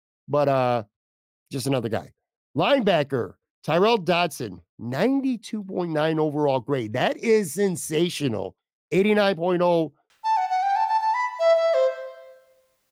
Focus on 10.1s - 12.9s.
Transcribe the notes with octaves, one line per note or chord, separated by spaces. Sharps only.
A5
F#5
F#5
G5
A5
A5
A5
B5
E5
E5
C5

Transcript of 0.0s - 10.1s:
but uh, just another guy. Linebacker, Tyrel Dodson, 92.9 overall grade. That is sensational. 89.0